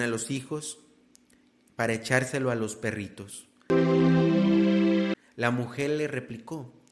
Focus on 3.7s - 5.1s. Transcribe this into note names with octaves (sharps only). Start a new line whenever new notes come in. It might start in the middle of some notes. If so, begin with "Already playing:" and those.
Already playing: E3 C4 G4 C5
G3 E4 C5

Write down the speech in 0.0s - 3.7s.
a los hijos para echárselo a los perritos.